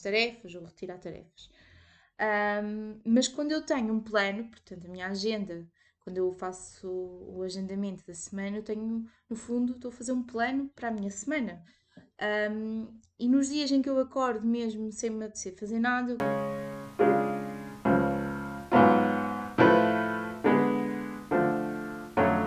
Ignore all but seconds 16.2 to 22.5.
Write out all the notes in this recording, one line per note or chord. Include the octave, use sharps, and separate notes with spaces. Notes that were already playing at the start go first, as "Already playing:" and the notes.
Already playing: C#3 G#3 C#4
C#3 G#3 D4 F4 G#4
C#2 C#3 F3
G#2 F#3 B3 F4
A2 F3 A3 F4 B4
D3 G#3 B3
D3 F3 A3
F2 D3 F#3 A3 C#4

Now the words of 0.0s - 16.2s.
tarefas ou retirar tarefas. Um, mas quando eu tenho um plano, portanto, a minha agenda, quando eu faço o agendamento da semana, eu tenho, no fundo, estou a fazer um plano para a minha semana. Um, e nos dias em que eu acordo mesmo sem me apetecer fazer nada, o